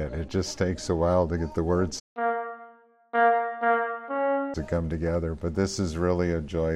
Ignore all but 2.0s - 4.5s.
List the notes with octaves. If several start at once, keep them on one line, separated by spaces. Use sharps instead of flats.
A#3
A#3
A#3
C#4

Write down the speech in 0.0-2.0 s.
it. It just takes a while to get the words